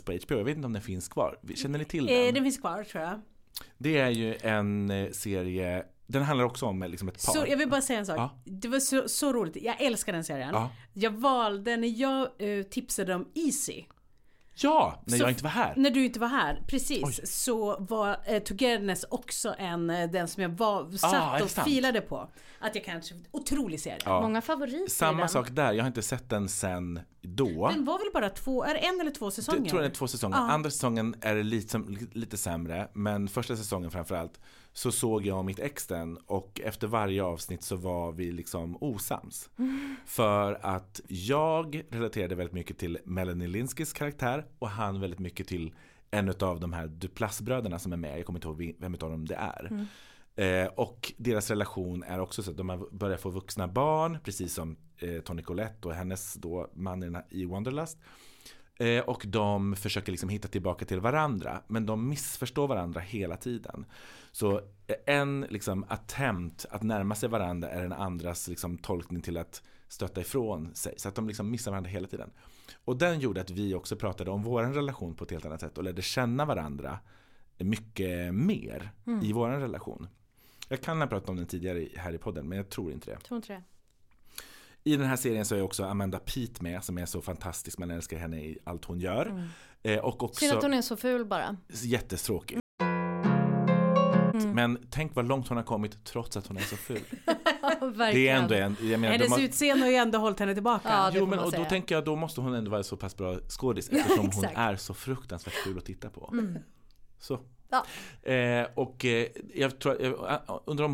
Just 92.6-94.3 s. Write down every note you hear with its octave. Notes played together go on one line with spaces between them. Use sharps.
F2 B4
C#3 F3 G#3
F2 C5
C#5
C#3 F3 G#3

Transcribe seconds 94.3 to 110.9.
Men tänk vad långt hon har kommit trots att hon är så ful. Verkligen. Det är ändå en, jag menar, de Hennes har, utseende har ju ändå hållit henne tillbaka. Ja, Jo men och då tänker jag då måste hon ändå vara så pass bra skådis eftersom hon är så fruktansvärt kul att titta på. Så. Ja. Eh, och eh, jag tror, jag undrar om